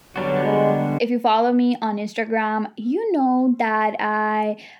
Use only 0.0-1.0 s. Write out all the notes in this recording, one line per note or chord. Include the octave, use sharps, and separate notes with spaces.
D3 F#3 G3 B3 D4 F#4
G#3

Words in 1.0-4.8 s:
If you follow me on Instagram, you know that I